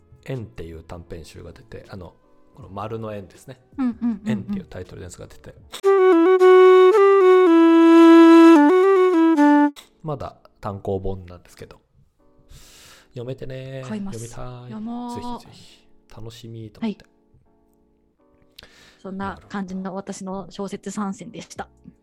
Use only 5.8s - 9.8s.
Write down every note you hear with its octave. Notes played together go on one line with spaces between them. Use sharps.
G4
F#4
E4
F#4
F#4
A4
G4
F#4
E4
D4
F#4
G4
F#4
F#4
E4
D4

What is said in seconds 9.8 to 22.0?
まだ単行本なんですけど。読めてね買います。読みたい。ぜひぜひ。楽しみと思って、そんな感じの私の小説参戦でした。